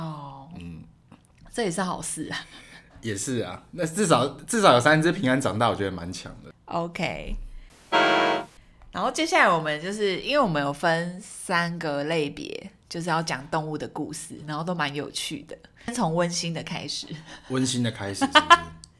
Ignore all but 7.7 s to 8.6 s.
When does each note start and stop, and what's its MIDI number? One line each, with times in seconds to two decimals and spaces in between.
7.92 8.37 45
7.92 8.37 51
7.92 8.37 54
7.92 8.37 56
7.92 8.37 58
7.92 8.37 64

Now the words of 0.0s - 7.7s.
哦，嗯，这也是好事啊。也是啊，那至少至少有三只平安长大，我觉得蛮强的。OK，